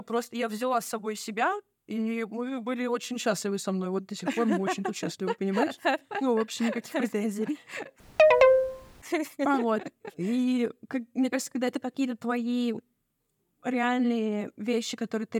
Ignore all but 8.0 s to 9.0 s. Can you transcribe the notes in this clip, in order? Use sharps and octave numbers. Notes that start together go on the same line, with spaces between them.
D#5
B4
C5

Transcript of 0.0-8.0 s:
просто... Я взяла с собой себя, и мы были очень счастливы со мной. Вот до сих пор мы очень тут счастливы, понимаешь? Ну, вообще никаких претензий.